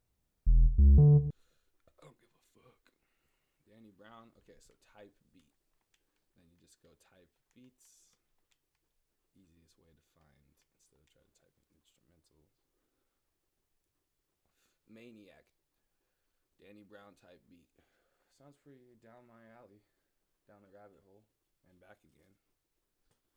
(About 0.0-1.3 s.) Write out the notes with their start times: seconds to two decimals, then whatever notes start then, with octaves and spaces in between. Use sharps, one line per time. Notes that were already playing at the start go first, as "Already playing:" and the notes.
0.47 E1
0.78 C#2
0.98 D3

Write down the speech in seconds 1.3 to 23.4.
I don't give a fuck. Danny Brown. Okay, so type beat. Then you just go type beats. Easiest way to find instead of trying to type instrumental. Maniac. Danny Brown type beat. Sounds pretty down my alley. Down the rabbit hole. And back again.